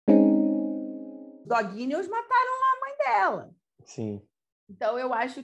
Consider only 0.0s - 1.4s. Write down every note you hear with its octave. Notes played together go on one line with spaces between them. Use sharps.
G#3 C4 C#4 D#4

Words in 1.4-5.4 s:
doguinhos mataram a mãe dela. sim. Então, eu acho